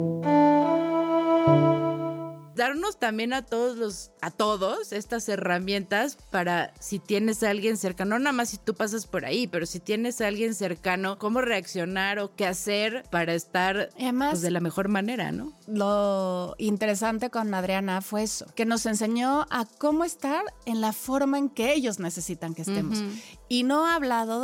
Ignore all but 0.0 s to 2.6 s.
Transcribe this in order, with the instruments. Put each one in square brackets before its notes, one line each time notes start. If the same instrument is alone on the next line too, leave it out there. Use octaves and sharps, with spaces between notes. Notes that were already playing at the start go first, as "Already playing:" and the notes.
Already playing: [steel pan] E3
[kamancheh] D4
E4
[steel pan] D3